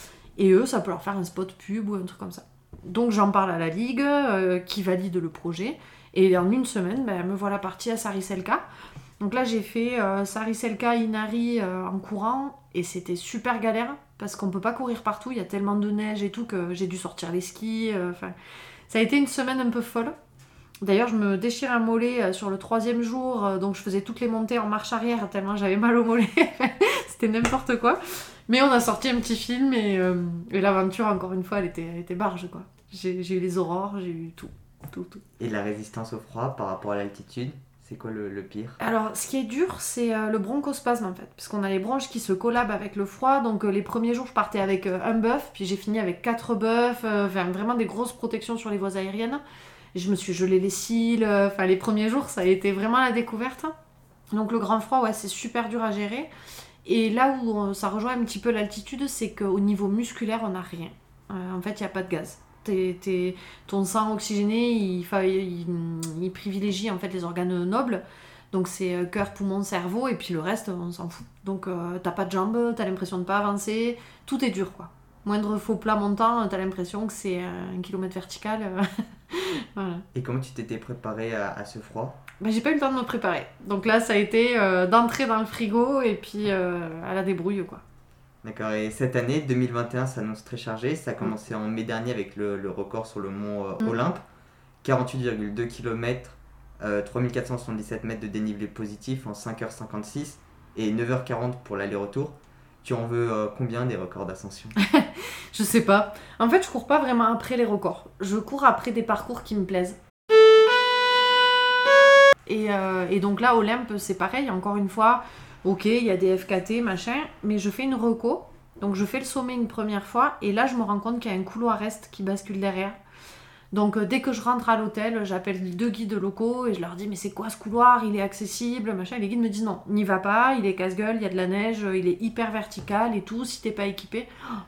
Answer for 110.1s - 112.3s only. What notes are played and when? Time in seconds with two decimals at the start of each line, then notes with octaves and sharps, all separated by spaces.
110.30 A4
110.70 B4
111.87 C#5